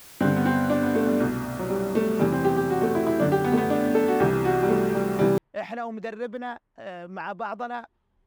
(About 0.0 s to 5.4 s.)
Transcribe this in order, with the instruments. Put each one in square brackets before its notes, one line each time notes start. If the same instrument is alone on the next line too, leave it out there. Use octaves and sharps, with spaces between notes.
[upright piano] G2 C4
D3
B3
C4
D4
B3
A3
G3
C2 B2
F#3
G3
A3
E2 C3 E3 G3
C4
G4
G4
F#4
A3
E4
E4
F#2 D3 D4
G4
B3
A3
B3
D4
A4
F#4
C2 C3 E3 G4
F#4
G3
A3
G3
C3 E3 G3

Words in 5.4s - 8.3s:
إحنا ومدربنا آه، مع بعضنا